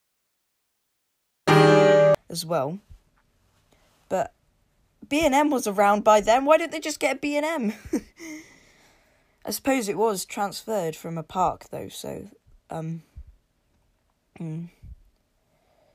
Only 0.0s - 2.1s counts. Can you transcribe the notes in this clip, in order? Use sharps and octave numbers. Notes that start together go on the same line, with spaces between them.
D#3 G3 D4 G#4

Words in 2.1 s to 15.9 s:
as well. But B and M was around by then. Why didn't they just get a B and M? I suppose it was transferred from a park though, so um, mm,